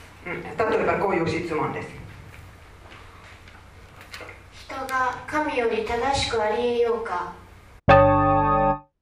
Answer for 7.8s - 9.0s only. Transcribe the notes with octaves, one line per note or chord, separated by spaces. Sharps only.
G1 D3 C#5 G5 A5 D#6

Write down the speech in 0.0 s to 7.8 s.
うん、例えばこういう質問です。人が神より正しくありえようか